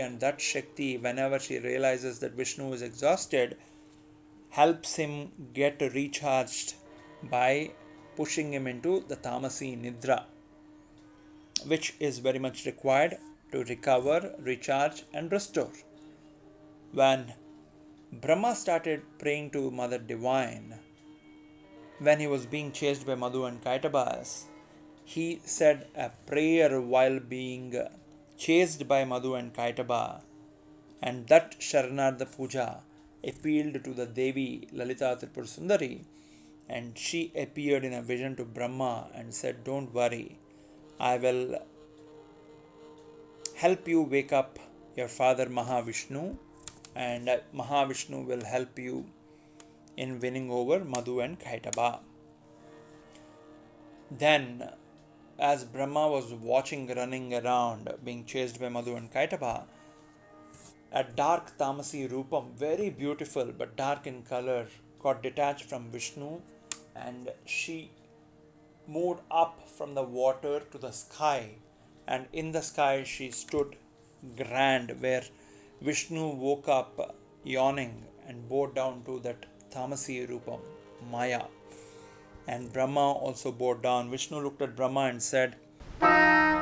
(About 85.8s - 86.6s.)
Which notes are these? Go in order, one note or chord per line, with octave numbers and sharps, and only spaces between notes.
F3 D#4 E6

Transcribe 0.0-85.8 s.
and that Shakti, whenever she realizes that Vishnu is exhausted, helps him get recharged by pushing him into the Tamasi Nidra, which is very much required to recover, recharge, and restore. When Brahma started praying to Mother Divine, when he was being chased by Madhu and Kaitabas, he said a prayer while being chased by Madhu and Kaitaba, and that Sharanarda Puja appealed to the Devi Lalita Tripur Sundari, and she appeared in a vision to Brahma and said, Don't worry, I will help you wake up your father Mahavishnu, and Mahavishnu will help you in winning over Madhu and Kaitaba. Then, as Brahma was watching running around, being chased by Madhu and Kaitaba, a dark Tamasi Rupam, very beautiful but dark in color, got detached from Vishnu and she moved up from the water to the sky. And in the sky, she stood grand, where Vishnu woke up yawning and bowed down to that Tamasi Rupam, Maya. And Brahma also bowed down. Vishnu looked at Brahma and said,